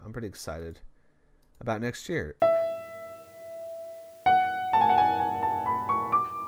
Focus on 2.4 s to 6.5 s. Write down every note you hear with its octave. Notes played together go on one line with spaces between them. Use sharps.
E5
F#5
A5
G#5
F#5
G#5
G#5
A5
B5
C#6
D6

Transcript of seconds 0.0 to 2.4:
I'm pretty excited about next year.